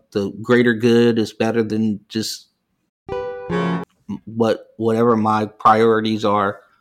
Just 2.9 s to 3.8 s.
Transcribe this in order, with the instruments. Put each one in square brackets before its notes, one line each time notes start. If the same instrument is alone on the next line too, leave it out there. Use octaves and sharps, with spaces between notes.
[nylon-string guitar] G4 B4
[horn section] F#2 A2 C#3 [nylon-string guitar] F3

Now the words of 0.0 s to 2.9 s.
The greater good is better than just